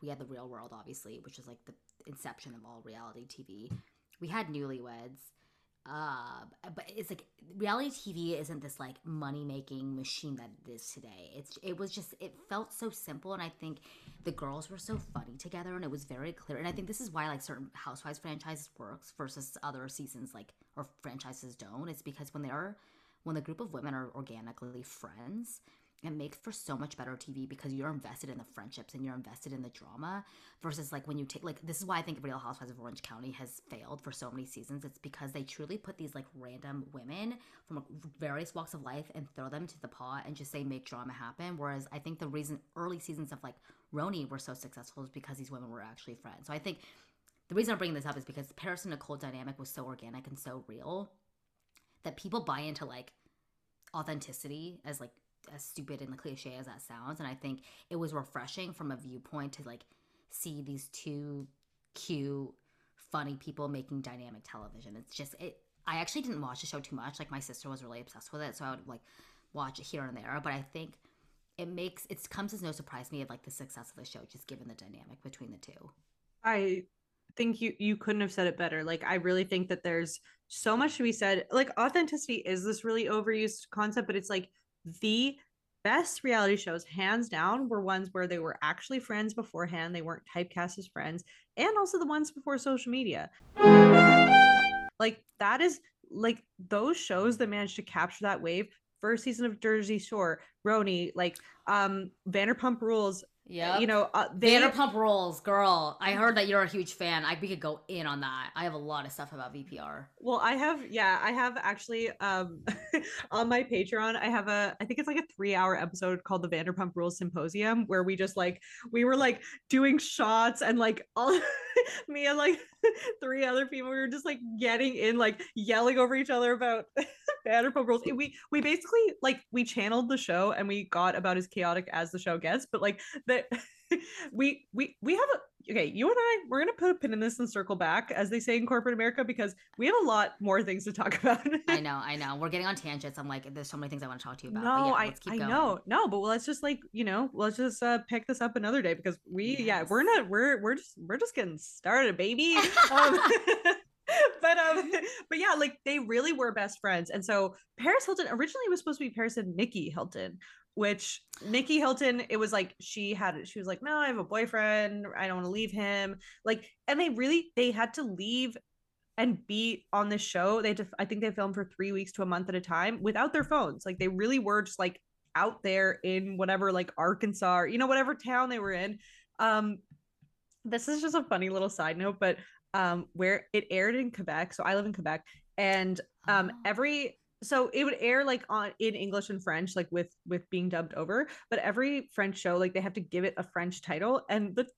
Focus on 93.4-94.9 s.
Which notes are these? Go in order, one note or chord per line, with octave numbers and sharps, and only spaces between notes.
E3 G#3 C4 G#4
F5
G5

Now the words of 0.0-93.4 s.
We had the Real World, obviously, which is like the inception of all reality TV. We had Newlyweds. Uh, but it's like reality TV isn't this like money making machine that it is today. It's it was just it felt so simple, and I think the girls were so funny together, and it was very clear. And I think this is why like certain Housewives franchises works versus other seasons like or franchises don't. It's because when they're when the group of women are organically friends, it makes for so much better TV because you're invested in the friendships and you're invested in the drama versus like when you take like this is why I think Real Housewives of Orange County has failed for so many seasons. It's because they truly put these like random women from various walks of life and throw them to the pot and just say make drama happen. Whereas I think the reason early seasons of like RHONY were so successful is because these women were actually friends. So I think the reason I'm bringing this up is because Paris and Nicole dynamic was so organic and so real that people buy into like authenticity as like as stupid and the cliche as that sounds. And I think it was refreshing from a viewpoint to like see these two cute, funny people making dynamic television. It's just it. I actually didn't watch the show too much. Like my sister was really obsessed with it, so I would like watch it here and there. But I think it makes it comes as no surprise to me of like the success of the show, just given the dynamic between the two. I think you you couldn't have said it better. Like I really think that there's so much to be said. Like authenticity is this really overused concept, but it's like the best reality shows hands down were ones where they were actually friends beforehand. They weren't typecast as friends. And also the ones before social media.